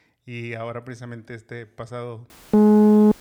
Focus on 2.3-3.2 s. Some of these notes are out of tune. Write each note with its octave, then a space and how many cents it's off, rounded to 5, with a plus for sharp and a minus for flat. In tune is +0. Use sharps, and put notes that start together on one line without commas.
G#3 +30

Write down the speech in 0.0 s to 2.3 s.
y ahora precisamente este pasado